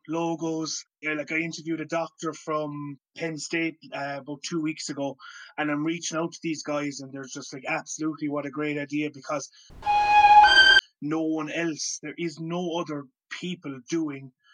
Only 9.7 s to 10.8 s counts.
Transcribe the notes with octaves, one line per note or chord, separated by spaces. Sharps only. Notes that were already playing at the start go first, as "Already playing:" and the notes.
G#5
G6